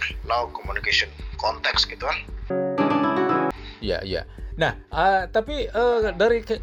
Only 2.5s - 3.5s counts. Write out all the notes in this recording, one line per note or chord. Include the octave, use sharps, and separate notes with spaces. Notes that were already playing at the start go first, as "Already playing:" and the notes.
Already playing: C#3 F#3
C#3 E3 G#3 D4
D4
E4
F#4
C#3 E3 G#3 E4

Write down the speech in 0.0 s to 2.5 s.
low communication konteks gitu kan